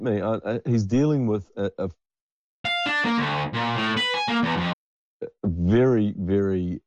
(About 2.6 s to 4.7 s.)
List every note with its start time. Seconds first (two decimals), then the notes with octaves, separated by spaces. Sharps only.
2.65 F5
2.86 D4
3.05 A#3
3.18 D2
3.54 A#2
3.76 A2
3.97 B4
4.14 G#5
4.28 A#3
4.43 E2
4.57 F2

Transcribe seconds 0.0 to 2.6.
me, I, I, he's dealing with a, a